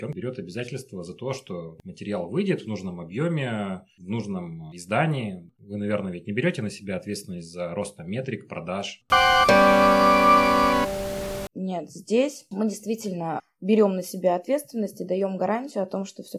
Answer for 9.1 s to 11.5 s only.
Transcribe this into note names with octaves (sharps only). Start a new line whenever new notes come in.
C5 F#5 G5 D6
G3 B3 C#4